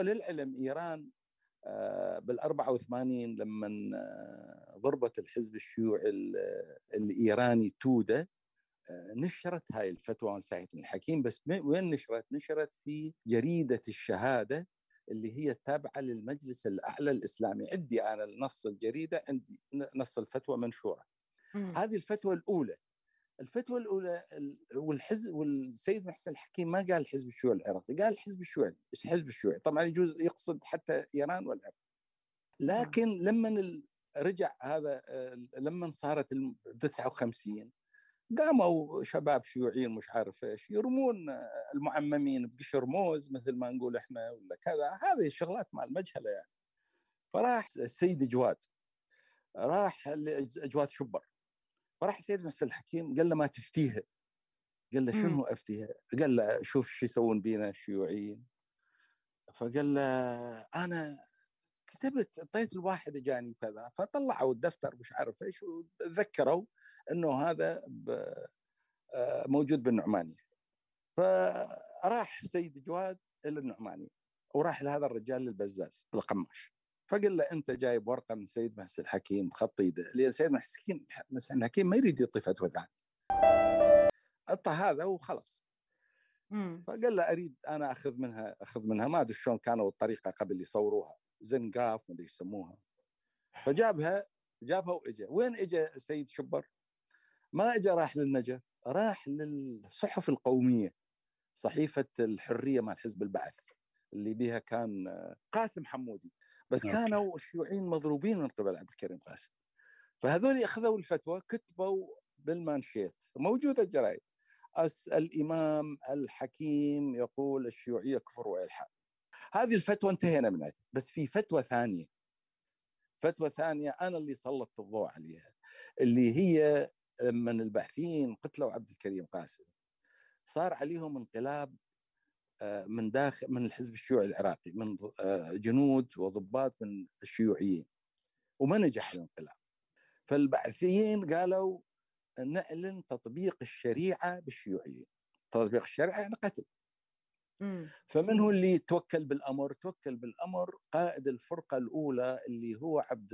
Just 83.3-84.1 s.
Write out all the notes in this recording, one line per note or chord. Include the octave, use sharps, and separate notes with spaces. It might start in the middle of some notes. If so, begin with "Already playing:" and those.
Already playing: G5
E5
D5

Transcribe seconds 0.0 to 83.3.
للعلم إيران آه، بال 84 لما آه، ضربت الحزب الشيوعي الإيراني توده نشرت هاي الفتوى عن سعيد بن الحكيم. بس وين نشرت؟ نشرت في جريدة الشهادة اللي هي تابعة للمجلس الأعلى الإسلامي. عندي أنا نص الجريدة عندي نص الفتوى منشورة. مم. هذه الفتوى الأولى. الفتوى الأولى والحزب والسيد محسن الحكيم ما قال الحزب الشيوعي العراقي قال الحزب الشيوعي إيش حزب الشيوعي طبعا يجوز يقصد حتى إيران والعراق. لكن لما رجع هذا لما صارت 59 قاموا شباب شيوعيين مش عارف إيش يرمون المعممين بقشر موز مثل ما نقول إحنا ولا كذا. هذه الشغلات مع المجهله يعني. فراح السيد جواد راح لجواد شبر. فراح مسل الحكيم قال له ما تفتيها قال له شنو افتيها؟ قال له شوف شو يسوون بينا الشيوعيين فقال له أنا كتبت اعطيت الواحد اجاني وكذا. فطلعوا الدفتر مش عارف إيش وذكروا إنه هذا آه، موجود بالنعمانية. فراح سيد جواد إلى النعمانية وراح لهذا الرجال البزاز القماش. فقال له أنت جايب ورقة من سيد محسن الحكيم خط ايده لأن سيد محسن الحكيم ما يريد يعطي فتوى ثانية